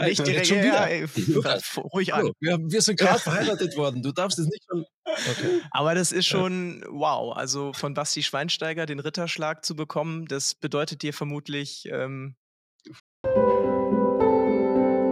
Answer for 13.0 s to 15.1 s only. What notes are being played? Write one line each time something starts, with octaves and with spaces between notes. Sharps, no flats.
C5
G3 B4
C4 B4
G3 B4
C4 A4
G3
C4